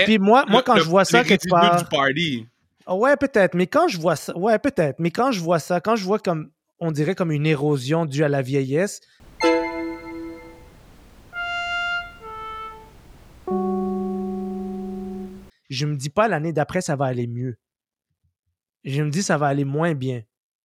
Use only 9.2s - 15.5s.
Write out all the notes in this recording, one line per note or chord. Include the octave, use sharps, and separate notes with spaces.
E4 B4 E5 A5 C7
F5
A4
G3 F#4